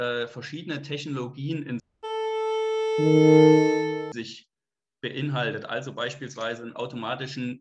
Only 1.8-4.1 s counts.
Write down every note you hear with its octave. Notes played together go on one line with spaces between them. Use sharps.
A4
D#3